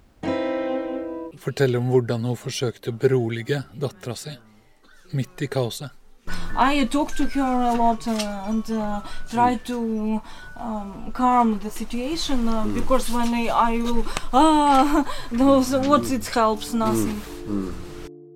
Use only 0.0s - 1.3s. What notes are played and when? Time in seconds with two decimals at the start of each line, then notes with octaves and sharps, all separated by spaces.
0.23 C4 D#4 E4 B4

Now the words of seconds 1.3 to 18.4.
forteller om hvordan hun forsøkte å berolige dattera si midt i kaoset. I talked to her a lot uh, and uh, tried to um, calm the situation uh, because when I, I will, ah, those what it helps nothing.